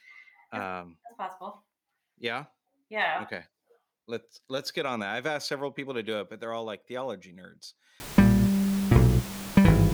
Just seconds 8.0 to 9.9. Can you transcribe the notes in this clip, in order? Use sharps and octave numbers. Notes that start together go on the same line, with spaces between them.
B1 A#2 G3
B1 A#2
G3
G#1 G2 E3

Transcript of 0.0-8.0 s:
Um, That's possible. Yeah. Yeah. Okay. Let's let's get on that. I've asked several people to do it, but they're all like theology nerds,